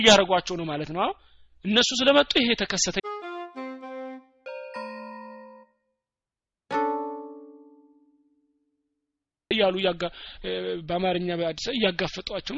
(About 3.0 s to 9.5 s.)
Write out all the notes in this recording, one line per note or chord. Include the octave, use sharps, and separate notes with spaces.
G#4
F4
C4
C4
C5 D5 A#5
A3 C5 A#5 B5 A#6
C#4 D4 A4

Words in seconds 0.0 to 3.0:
እያደረጓቸው ነው ማለት ነው። እነሱ ስለመጡ ይሄ ተከሰተ